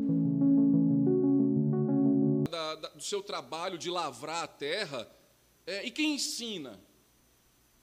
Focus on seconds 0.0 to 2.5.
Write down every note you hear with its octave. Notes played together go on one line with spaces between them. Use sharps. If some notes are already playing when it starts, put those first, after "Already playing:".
Already playing: A3 C#4
E3
C#3
C#4
A3
E3
C#3
F#4
C#4
A3
D3
F#4
C#4
A3
D3